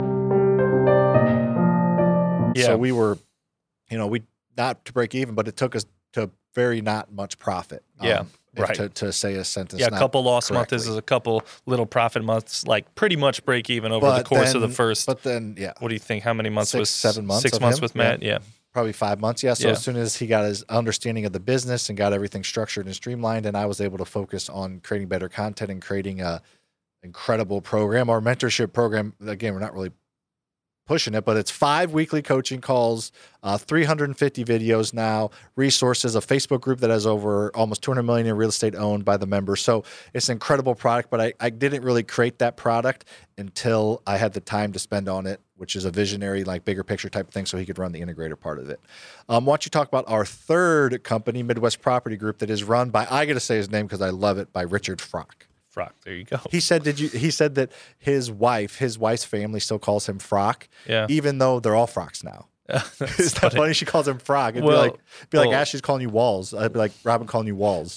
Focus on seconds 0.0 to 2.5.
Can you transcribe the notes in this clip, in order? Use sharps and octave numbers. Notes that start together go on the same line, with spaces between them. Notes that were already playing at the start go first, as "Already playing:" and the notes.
Already playing: C3 G3
G3
C5
C3
D5
A#2 D#5
F3
F3 D5
A#2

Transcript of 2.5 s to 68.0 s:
Yeah. So we were, you know, we not to break even, but it took us to very not much profit. Um, yeah, and right. To, to say a sentence. yeah, a couple loss months is a couple little profit months, like pretty much break even over the But course of the first. But then, yeah, what do you think? How many months Six, was seven months Six months him? with Matt. Yeah. probably five months. Yeah. So Yeah. as soon as he got his understanding of the business and got everything structured and streamlined, and I was able to focus on creating better content and creating a incredible program. Our mentorship program, again, we're not really pushing it, but it's five weekly coaching calls, uh, 350 videos now, resources, a Facebook group that has over almost 200 million in real estate owned by the members. So it's an incredible product, but I, I didn't really create that product until I had the time to spend on it, which is a visionary, like bigger picture type thing, so he could run the integrator part of it. Um, why don't you talk about our third company, Midwest Property Group, that is run by, I got to say his name because I love it, by Richard Frock. Frock. There you go. He said, "Did you?" He said that his wife, his wife's family, still calls him Frock, Yeah. even though they're all frocks now. Isn't that funny. funny? She calls him Frog. It'd Well- be like, be like well- Ashley's calling you Walls. I'd be like Robin calling you Walls.